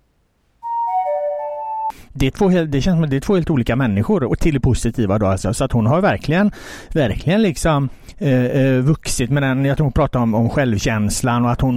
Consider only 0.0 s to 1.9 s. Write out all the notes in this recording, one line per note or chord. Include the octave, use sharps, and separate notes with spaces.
A#5
F#5
D5
A5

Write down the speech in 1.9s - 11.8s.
det, är två, det känns som att det är två helt olika människor och till det positiva då alltså. Så att hon har verkligen, verkligen liksom Eh, eh, vuxit med den, jag tror hon pratar om, om självkänslan och att hon,